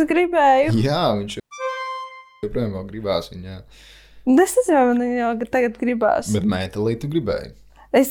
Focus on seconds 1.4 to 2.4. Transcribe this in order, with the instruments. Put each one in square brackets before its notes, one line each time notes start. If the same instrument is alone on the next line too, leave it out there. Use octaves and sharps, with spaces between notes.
[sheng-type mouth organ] D6
C5
C6